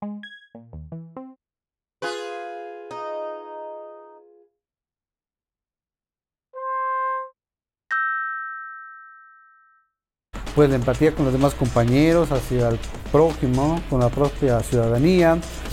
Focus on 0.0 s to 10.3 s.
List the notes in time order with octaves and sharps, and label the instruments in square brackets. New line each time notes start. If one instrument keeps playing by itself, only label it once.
[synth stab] G#3
G#6
A#2
D#2
E3
C4
[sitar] F4 G#4 B4
[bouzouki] D#4
[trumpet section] C5
[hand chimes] E6 G6 A#6